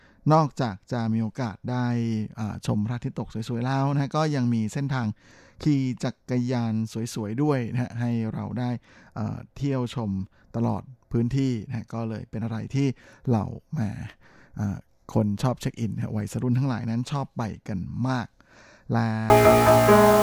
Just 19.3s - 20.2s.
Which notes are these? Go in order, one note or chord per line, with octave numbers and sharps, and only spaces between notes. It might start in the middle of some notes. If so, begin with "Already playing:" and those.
Already playing: A#1 G#4
A#1
A#1
G#3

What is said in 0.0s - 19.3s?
นอกจากจะมีโอกาสได้ชมพระอาทิตย์ตกสวยๆแล้วนะก็ยังมีเส้นทางขี่จักรยานสวยๆด้วยนะฮะให้เราได้เที่ยวชมตลอดพื้นที่นะก็เลยเป็นอะไรที่เหล่าแหมคนชอบเช็คอินวัยรุ่นทั้งหลายนั้นชอบไปกันมากลา